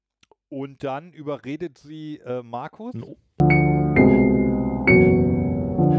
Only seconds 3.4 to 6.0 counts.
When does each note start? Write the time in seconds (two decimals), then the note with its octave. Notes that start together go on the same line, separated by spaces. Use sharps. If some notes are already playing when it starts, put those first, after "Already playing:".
Already playing: D2 D3 F3
3.50 C#7
3.96 C2 B2 G#3 C4 C7
4.87 F#1 E2 B2 F#3 C#7
5.78 D3 F3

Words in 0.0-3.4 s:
Und dann überredet sie äh, Markus Ein,